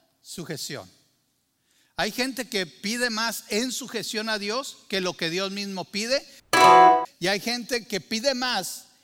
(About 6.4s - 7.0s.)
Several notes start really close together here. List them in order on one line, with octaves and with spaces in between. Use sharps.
E4 F#4 B4 F3